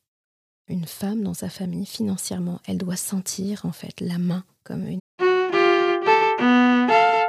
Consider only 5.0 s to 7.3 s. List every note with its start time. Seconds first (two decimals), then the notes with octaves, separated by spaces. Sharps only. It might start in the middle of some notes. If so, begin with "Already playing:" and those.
5.19 F#4
5.51 F4 G4
6.03 G4 A4
6.38 B3
6.88 A4 F5